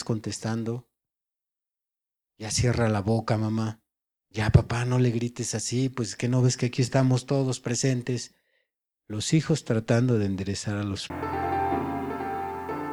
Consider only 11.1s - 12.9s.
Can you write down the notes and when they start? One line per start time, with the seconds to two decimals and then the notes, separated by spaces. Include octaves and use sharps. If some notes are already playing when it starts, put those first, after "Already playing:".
Already playing: F1 F2 D3 F3 F4
11.23 A4
11.33 G4
11.42 F4
11.52 G4
11.71 F2 C#3 G3 A#3 F4
12.10 A4
12.20 G4
12.69 D3 F3 A4